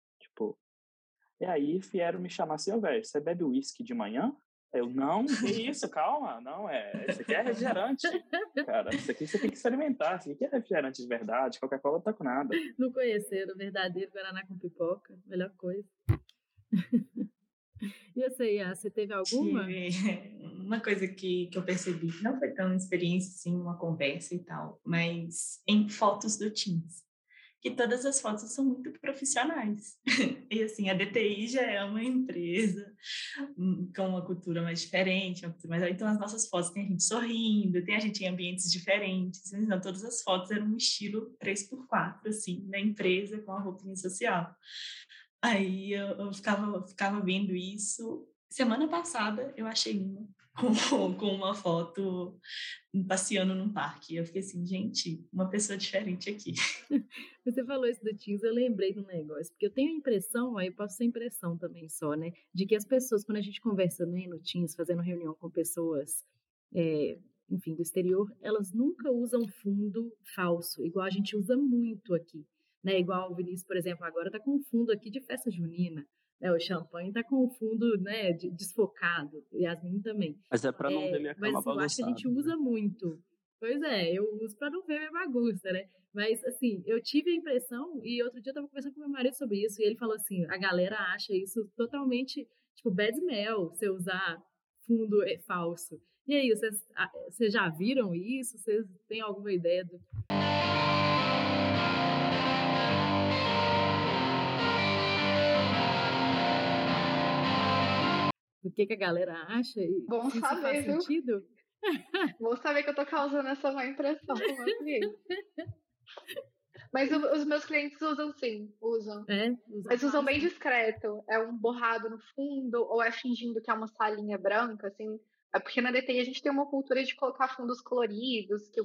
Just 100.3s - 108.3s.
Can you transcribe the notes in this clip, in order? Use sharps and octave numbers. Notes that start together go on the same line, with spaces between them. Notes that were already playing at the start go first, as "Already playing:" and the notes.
Already playing: G2 D3
D4
G2 D3 F4
A#4
G4
D4
G2 D3 C4
F2 D3 A#3
F2 D3 C4
C4
A#3
G2 D3
C5
G2 D3 A#4
F2 C3
G2 D3 A#4
G4
G4
G2 D3 D4
D4
C4
F2 C3 A#3
A#3
A#3
F2 D3
F2 D3
G2 D3 C4
C4
C4
G2 D3 F4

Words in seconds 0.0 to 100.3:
tipo... E aí vieram me chamar assim, ô, oh, velho, você bebe uísque de manhã? Eu, não, que isso, calma, não, é, isso aqui é refrigerante, cara, isso aqui você tem que experimentar, isso aqui é refrigerante de verdade, Coca-Cola não tá com nada. Não conheceram o verdadeiro Guaraná com pipoca, melhor coisa. E você, você teve alguma? Tive. Uma coisa que, que eu percebi, não foi tão experiência, assim, uma conversa e tal, mas em fotos do Teams, que todas as fotos são muito profissionais. e assim, a DTI já é uma empresa hum, com uma cultura mais diferente, cultura mais... então as nossas fotos tem a gente sorrindo, tem a gente em ambientes diferentes, então todas as fotos eram um estilo 3x4, assim, na empresa com a roupinha social. Aí eu, eu ficava, ficava vendo isso. Semana passada eu achei uma com, uma foto passeando num parque. Eu fiquei assim, gente, uma pessoa diferente aqui. Você falou isso do Teams, eu lembrei do negócio, porque eu tenho a impressão, aí posso ter impressão também só, né, de que as pessoas, quando a gente conversa né, no Teams, fazendo reunião com pessoas, é, enfim, do exterior, elas nunca usam fundo falso, igual a gente usa muito aqui né? Igual o Vinícius, por exemplo, agora está com um fundo aqui de festa junina. Né, o champanhe está com o fundo né, de, desfocado, e as meninas também. Mas é para não é, ver minha cama Mas assim, eu acho que a gente usa muito. Pois é, eu uso para não ver minha bagunça, né? Mas, assim, eu tive a impressão, e outro dia eu estava conversando com meu marido sobre isso, e ele falou assim: a galera acha isso totalmente, tipo, bad smell, você usar fundo é falso. E aí, vocês, vocês já viram isso? Vocês têm alguma ideia do,